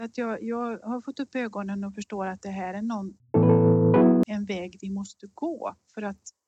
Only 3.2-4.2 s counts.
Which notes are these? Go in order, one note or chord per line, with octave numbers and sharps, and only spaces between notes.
A2 E3 B3 E4 A4
B4
A4
F#3 B3 E4 G#4 B4